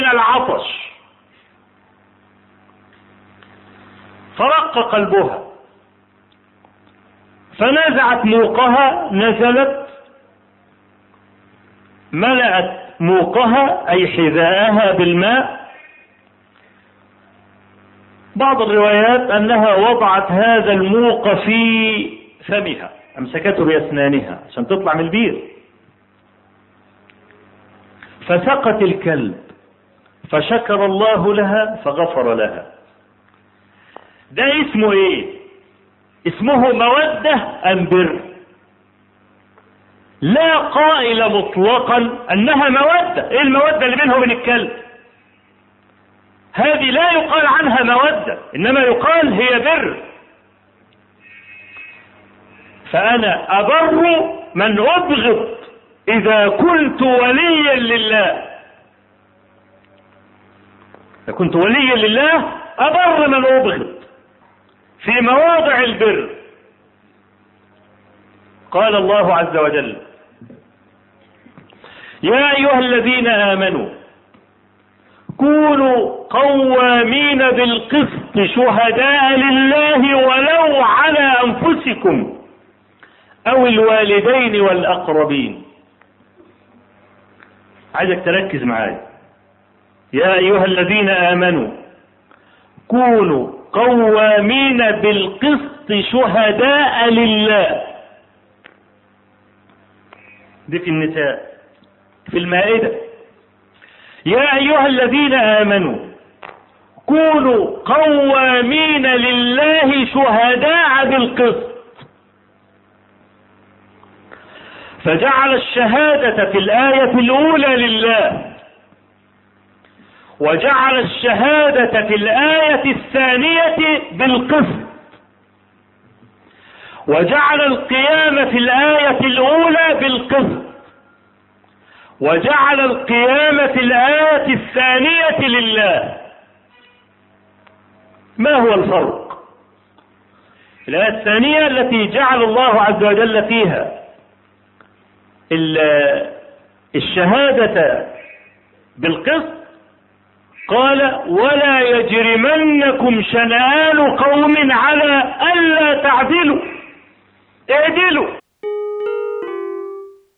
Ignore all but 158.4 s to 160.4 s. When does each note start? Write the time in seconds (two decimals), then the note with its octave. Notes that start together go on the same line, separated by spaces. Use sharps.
158.63 G#4
159.00 G#4
159.06 A#4
159.42 F4
159.47 G4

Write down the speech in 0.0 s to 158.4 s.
العطش. فرق قلبها. فنزعت موقها نزلت ملأت موقها أي حذاءها بالماء. بعض الروايات أنها وضعت هذا الموق في فمها أمسكته بأسنانها عشان تطلع من البير. فسقت الكلب فشكر الله لها فغفر لها. ده اسمه إيه؟ اسمه مودة أم بر. لا قائل مطلقا أنها مودة. إيه المودة اللي بينه وبين الكلب؟ هذه لا يقال عنها مودة إنما يقال هي بر. فأنا أبر من أبغض إذا كنت وليا لله. إذا كنت وليا لله أبر من أبغض في مواضع البر. قال الله عز وجل يا أيها الذين آمنوا كونوا قوامين بالقسط شهداء لله ولو على أنفسكم أو الوالدين والأقربين. عايزك تركز معايا. يا أيها الذين آمنوا كونوا قوامين بالقسط شهداء لله. دي في النساء. في المائدة. يا أيها الذين آمنوا كونوا قوامين لله شهداء بالقسط. فجعل الشهادة في الآية الأولى لله. وجعل الشهادة في الآية الثانية بالقسط. وجعل القيام في الآية الأولى بالقسط. وجعل القيام في الآية الثانية لله. ما هو الفرق؟ الآية الثانية التي جعل الله عز وجل فيها الشهادة بالقسط قال ولا يجرمنكم شنآن قوم على ألا تعدلوا. اعدلوا